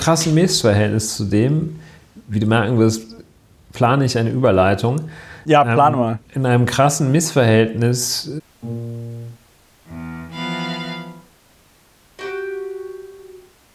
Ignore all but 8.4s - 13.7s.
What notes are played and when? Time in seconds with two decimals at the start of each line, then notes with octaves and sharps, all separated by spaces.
8.63 A#2
9.86 E2
10.30 E3 F3 B3 F5 B5
12.19 F#4 G4 G5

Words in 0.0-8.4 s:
krassen Missverhältnis zu dem, wie du merken wirst, plane ich eine Überleitung. Ja, plan mal. In einem krassen Missverhältnis